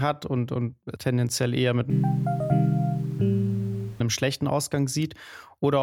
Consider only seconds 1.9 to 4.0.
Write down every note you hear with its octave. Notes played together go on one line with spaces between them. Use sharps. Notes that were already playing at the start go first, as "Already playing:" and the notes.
Already playing: C3 D#3 G3
G5
F5
D#5
C3 D#3 G3 F5
A2 G3